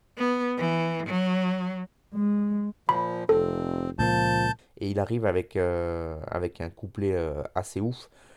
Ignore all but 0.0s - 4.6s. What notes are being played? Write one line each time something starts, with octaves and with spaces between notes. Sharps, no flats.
B3
E3
F#3
G#3
A#2 F3 B5
F1 C4 A4
C#2 A#2 F3 A#3 A5 G6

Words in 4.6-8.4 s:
Et il arrive avec, avec un couplet assez ouf,